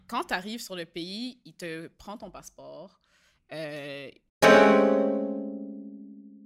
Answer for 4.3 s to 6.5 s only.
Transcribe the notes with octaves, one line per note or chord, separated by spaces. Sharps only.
G#3 A3 C4 C#4 G4 F#5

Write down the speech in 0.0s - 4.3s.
quand tu arrives sur le pays, il te prend ton passeport. Euh,